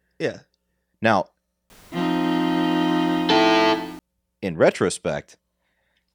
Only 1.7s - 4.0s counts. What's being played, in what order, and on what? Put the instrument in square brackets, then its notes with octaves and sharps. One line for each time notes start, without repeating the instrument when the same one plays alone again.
[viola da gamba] F3 C4 D#4
[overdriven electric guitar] E4 A4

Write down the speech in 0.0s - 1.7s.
Yeah. Now,